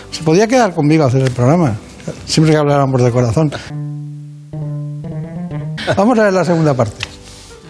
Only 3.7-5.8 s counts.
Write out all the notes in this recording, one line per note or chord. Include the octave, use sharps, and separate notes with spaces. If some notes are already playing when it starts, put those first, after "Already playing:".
Already playing: D3
D#3
D3
E3
D#3
E3
F3
D3
D#3